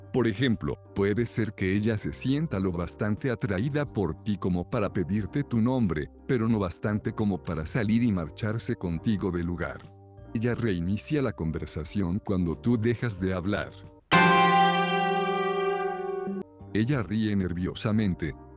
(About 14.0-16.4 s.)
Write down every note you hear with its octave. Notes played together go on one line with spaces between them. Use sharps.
F3 G3 F#4 G4 C5 F#5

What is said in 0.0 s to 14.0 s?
Por ejemplo, puede ser que ella se sienta lo bastante atraída por ti como para pedirte tu nombre, pero no bastante como para salir y marcharse contigo del lugar. Ella reinicia la conversación cuando tú dejas de hablar.